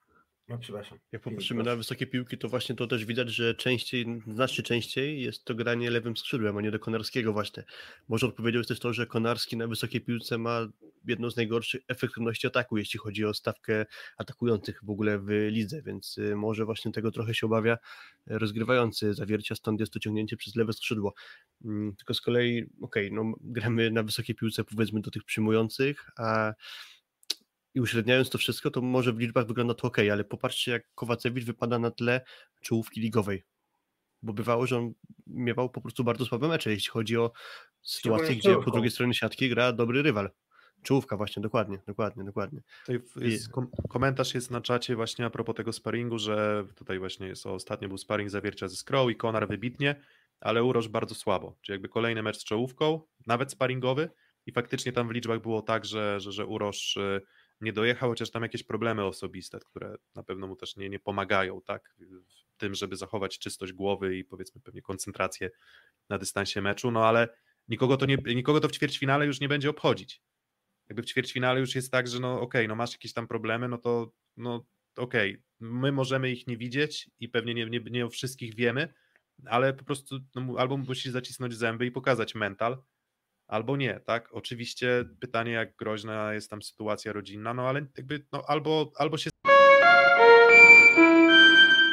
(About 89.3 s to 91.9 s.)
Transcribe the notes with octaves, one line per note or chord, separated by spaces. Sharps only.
C#5
F5
A#4
D7
E4
G6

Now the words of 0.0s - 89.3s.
no, przepraszam. Jak popatrzymy na wysokie piłki, to właśnie to też widać, że częściej, znacznie częściej jest to granie lewym skrzydłem, a nie do Konarskiego właśnie. Może odpowiedzią jest też to, że Konarski na wysokiej piłce ma jedną z najgorszych efektywności ataku, jeśli chodzi o stawkę atakujących w ogóle w lidze, więc y, może właśnie tego trochę się obawia rozgrywający zawiercia, stąd jest to ciągnięcie przez lewe skrzydło. Mm, tylko z kolei, okej, okay, no gramy na wysokiej piłce powiedzmy do tych przyjmujących, a i uśredniając to wszystko, to może w liczbach wygląda to ok, ale popatrzcie, jak Kowacewicz wypada na tle czołówki ligowej. Bo bywało, że on miewał po prostu bardzo słabe mecze, jeśli chodzi o sytuację, gdzie po drugiej stronie siatki gra dobry rywal. Czołówka właśnie, dokładnie, dokładnie, dokładnie. Jest, komentarz jest na czacie właśnie a propos tego sparingu, że tutaj właśnie jest ostatnio był sparing zawiercia ze Skrow i Konar wybitnie, ale Uroż bardzo słabo. Czyli jakby kolejny mecz z czołówką, nawet sparingowy i faktycznie tam w liczbach było tak, że, że, że Uroż y, nie dojechał, chociaż tam jakieś problemy osobiste, które na pewno mu też nie, nie pomagają, tak, w tym, żeby zachować czystość głowy i powiedzmy pewnie koncentrację na dystansie meczu, no ale nikogo to, nie, nikogo to w ćwierćfinale już nie będzie obchodzić. Jakby w ćwierćfinale już jest tak, że no okej, okay, no masz jakieś tam problemy, no to no okej, okay, my możemy ich nie widzieć i pewnie nie, nie, nie o wszystkich wiemy, ale po prostu no, albo musisz zacisnąć zęby i pokazać mental, albo nie, tak? Oczywiście pytanie, jak groźna jest tam sytuacja rodzinna, no ale jakby no, albo, albo się